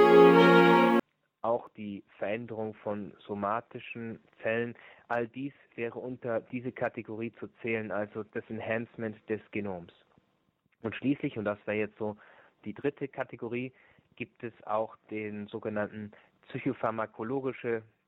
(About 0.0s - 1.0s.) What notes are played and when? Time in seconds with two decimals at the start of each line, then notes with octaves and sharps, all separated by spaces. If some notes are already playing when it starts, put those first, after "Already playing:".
Already playing: F3 A#3 C#4 G#4
0.37 A#4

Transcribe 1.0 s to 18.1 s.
auch die Veränderung von somatischen Zellen, all dies wäre unter diese Kategorie zu zählen, also das Enhancement des Genoms. Und schließlich, und das wäre jetzt so die dritte Kategorie, gibt es auch den sogenannten psychopharmakologische